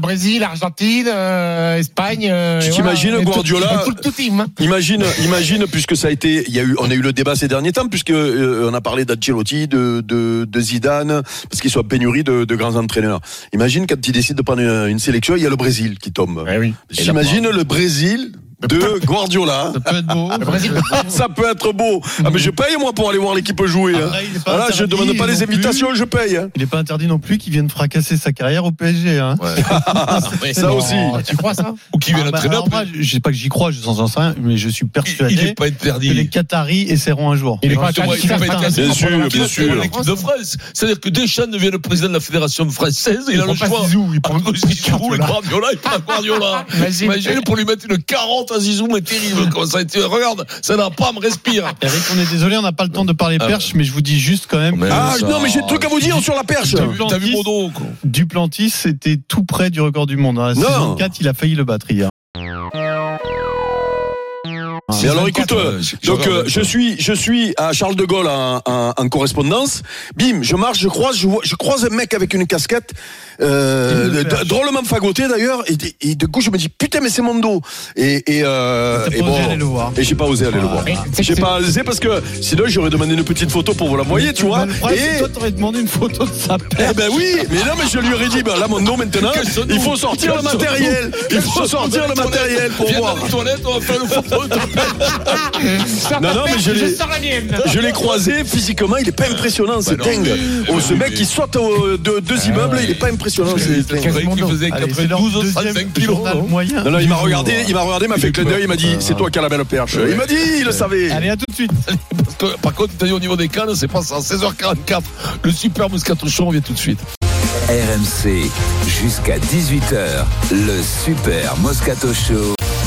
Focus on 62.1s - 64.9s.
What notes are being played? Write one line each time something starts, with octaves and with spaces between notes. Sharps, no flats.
F2
D#3 D#5
E1 B4
E3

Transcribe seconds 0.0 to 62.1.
Brésil, Argentine, euh, Espagne. euh, Tu t'imagines Guardiola- et Tout, tout team. hein. Imagine, imagine, puisque ça a été, il y a eu, on a eu le débat ces derniers temps, puisque euh, on a parlé d'Ancelotti, de, de, de Zidane, parce qu'ils sont pénurie de, de grands entraîneurs. Imagine quand ils décident de prendre une, une sélection, il y a le Brésil qui tombe. Oui. J'imagine le Brésil de Guardiola. Ça peut être beau. Ça peut être beau. Ah, mais je paye, moi, pour aller voir l'équipe jouer. hein. Après, il Voilà, je interdit demande pas les plus. invitations, je paye. hein. Il n'est pas interdit non plus qu'il vienne fracasser sa carrière au PSG. Hein. Ça aussi. Tu crois ça? Ou qui vient Ah, bah, alors moi, je sais pas que j'y crois, je sais rien, mais je suis persuadé Il n'est pas que les interdit. Qataris essaieront un jour. Il est pas interdit il ça. interdit. Bien sûr, bien sûr. L'équipe de France. C'est-à-dire que Deschamps devient le président de la fédération française. Il a le choix. Il prend Zizou. Guardiola, il prend Guardiola. Imagine pour lui mettre une 40 à Zizou, mais terrible. Comment ça a été Regarde, ça n'a pas à me respire. Eric, on est désolé, on n'a pas le temps de parler Ah, perche, mais je vous dis juste quand même. Ah, ça- non, mais j'ai un truc à vous dire sur la perche. T'as vu- mon dos, quoi. Duplantis était tout près du record du monde. hein. La Non. saison 4, il a failli le battre hier.